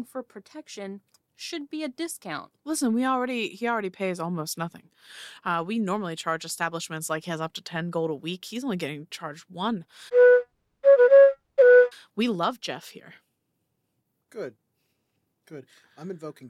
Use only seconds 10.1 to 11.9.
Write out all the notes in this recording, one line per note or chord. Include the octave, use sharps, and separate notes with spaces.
B4
C#5
B4
C#5
C#5
B4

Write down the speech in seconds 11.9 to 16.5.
We love Jeff here. Good. Good. I'm invoking